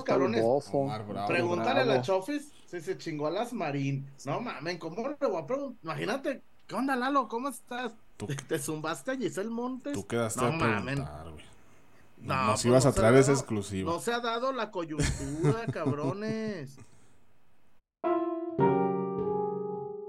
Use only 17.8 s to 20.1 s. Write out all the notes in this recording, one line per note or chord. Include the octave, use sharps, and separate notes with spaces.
E4 F4 E5
C#3 F#3 G4 A#4
G#4